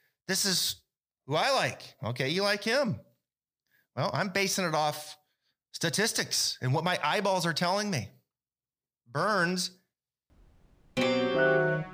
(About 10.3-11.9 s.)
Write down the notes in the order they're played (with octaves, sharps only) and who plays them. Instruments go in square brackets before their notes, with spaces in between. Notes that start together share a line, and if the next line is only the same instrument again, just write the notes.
[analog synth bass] B2 [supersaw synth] F#3 [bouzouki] C4 G4
[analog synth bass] D#3 [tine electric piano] C5 E5 F#6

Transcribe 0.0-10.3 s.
this is who I like. Okay, you like him. Well, I'm basing it off statistics and what my eyeballs are telling me. Burns